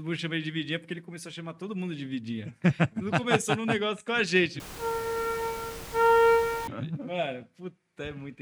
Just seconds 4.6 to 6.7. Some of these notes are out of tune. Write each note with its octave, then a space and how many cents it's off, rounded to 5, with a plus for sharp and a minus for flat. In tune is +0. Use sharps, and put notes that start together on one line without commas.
A#4 -35
A#4 -20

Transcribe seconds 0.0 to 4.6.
mundo chama ele de Vidinha porque ele começou a chamar todo mundo de Vidinha. Tudo começou num negócio com a gente.